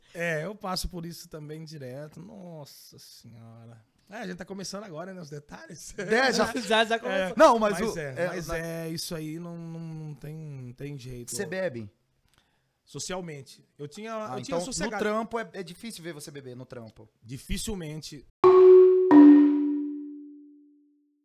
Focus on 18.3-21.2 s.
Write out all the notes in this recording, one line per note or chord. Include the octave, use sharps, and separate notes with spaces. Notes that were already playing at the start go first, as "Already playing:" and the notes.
F#4
D4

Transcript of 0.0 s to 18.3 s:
É, eu passo por isso também direto. Nossa senhora. É, a gente tá começando agora, né? Os detalhes. É, já- já, já começou. Não, mas, Mas, o, é, é, mas na- é, isso aí não, não, não tem, não tem jeito. Você bebe? Socialmente. Eu tinha, Ah, eu tinha então, no sossegado. trampo é, é difícil ver você beber no trampo. Dificilmente.